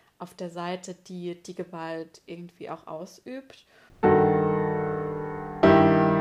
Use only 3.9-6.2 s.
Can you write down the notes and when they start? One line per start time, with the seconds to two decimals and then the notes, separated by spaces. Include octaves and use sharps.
4.03 G2 D#3 F#4 A4
5.63 G2 D#3 E4 G4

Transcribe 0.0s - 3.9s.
auf der Seite, die die Gewalt irgendwie auch ausübt